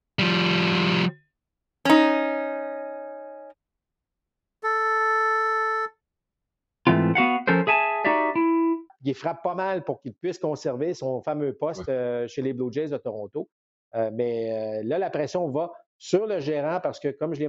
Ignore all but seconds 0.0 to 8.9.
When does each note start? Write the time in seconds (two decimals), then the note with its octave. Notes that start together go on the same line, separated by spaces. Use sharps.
0.19 F3 G3
1.85 C#4 D#4
4.63 A4
6.87 G#2 E3 A3 C4 F4
7.15 B3 F#4 F5 F#5
7.47 F3 C#4 A4 A#4 C5
7.67 G#4 E5 G#5 A5
8.05 D#4 F#4 G4 D5 E5
8.35 E4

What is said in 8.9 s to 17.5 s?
Il frappe pas mal pour qu'il puisse conserver son fameux poste chez les Blue Jays de Toronto. Euh, mais euh, là, la pression va sur le gérant parce que, comme je l'ai